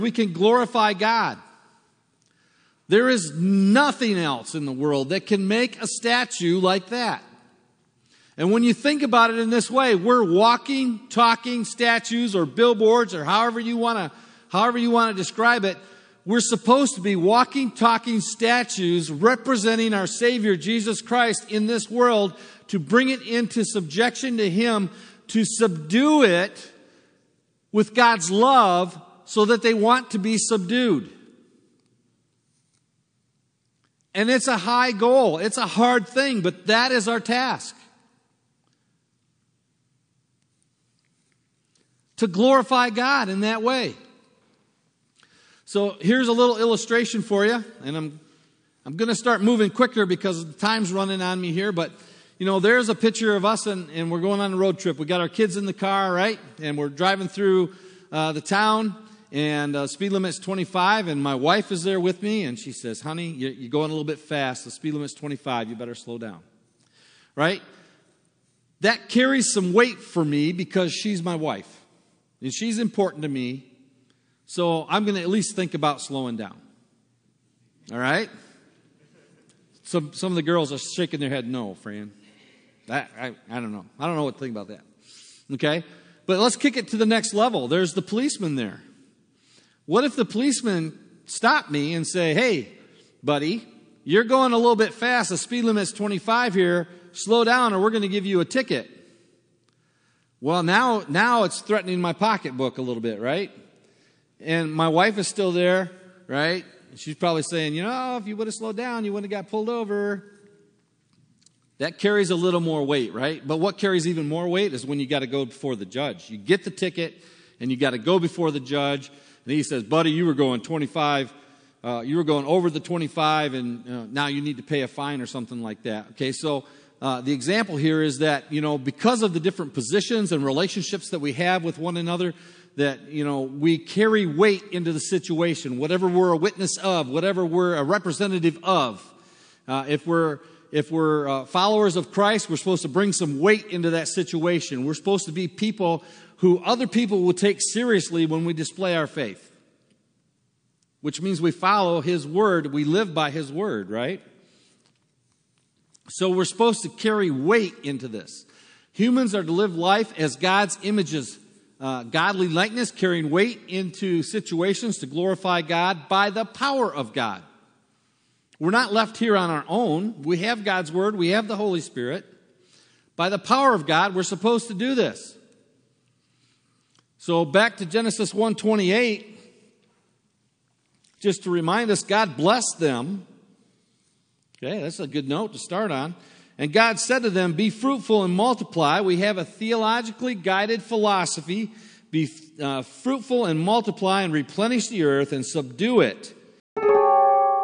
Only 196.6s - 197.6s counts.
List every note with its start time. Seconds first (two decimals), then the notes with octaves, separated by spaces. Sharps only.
196.77 A4
196.82 G#4
196.88 C#5
196.94 G4